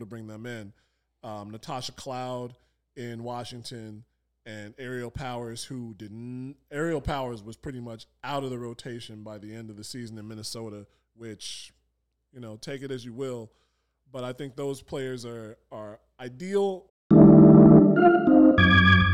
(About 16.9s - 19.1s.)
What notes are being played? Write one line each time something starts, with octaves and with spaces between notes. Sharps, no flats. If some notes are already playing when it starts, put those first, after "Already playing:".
D#3 G3 A3 D4 E4
F4 F5
C4 D#4
F#2 D6 G#6